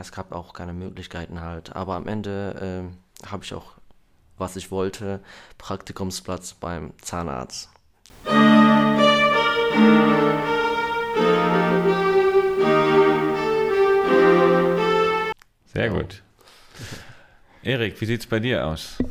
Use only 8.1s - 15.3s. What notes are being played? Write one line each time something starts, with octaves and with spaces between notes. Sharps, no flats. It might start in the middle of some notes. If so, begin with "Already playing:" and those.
D3 A3 D4 D#5
D5
A#4
D#3 A3 D4 A#4
A4
A#4
F3 A#3 D#4 A4
G4
G4
D#3 A#3 D#4 G4
A4
G4
F3 C4 D#4 G4
A4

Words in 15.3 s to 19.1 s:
Sehr Ja. gut. Erik, wie sieht es bei dir aus?